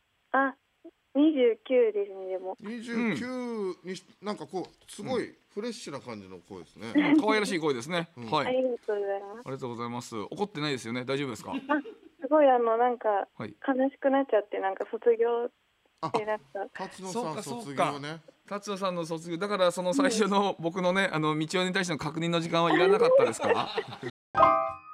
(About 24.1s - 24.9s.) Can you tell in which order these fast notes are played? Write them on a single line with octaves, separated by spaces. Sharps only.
G5 D#6 E5 C6 D6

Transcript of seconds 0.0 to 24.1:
あ、29ですね、でも。29にしなんかこうすごいフレッシュな感じの声ですね可愛らしい声ですね。はい。ありありがとうございます。がとうございます。怒ってないですよね。大丈夫ですか？すごい、あの、なんか、はい。悲しくなっちゃって、なんか卒業ってなった。辰野さん卒業ね達也さんの卒業だからその最初の僕のねあの道夫に対しての確認の時間はいらなかったですか？